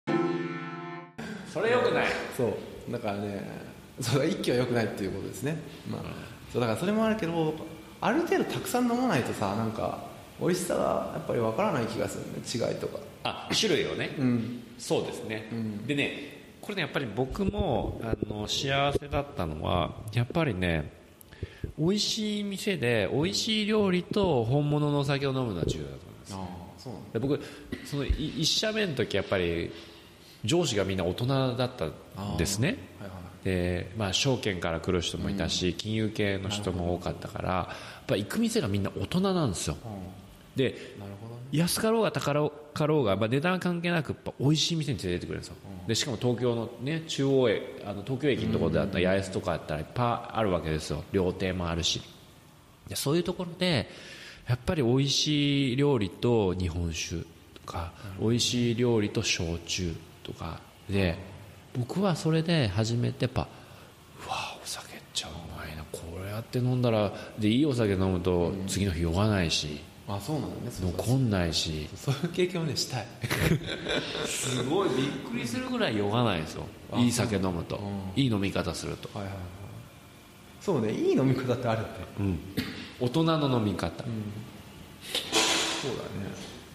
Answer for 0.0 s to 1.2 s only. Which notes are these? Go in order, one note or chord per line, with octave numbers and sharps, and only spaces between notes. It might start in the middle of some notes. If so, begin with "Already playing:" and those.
D3 E3 F3 C4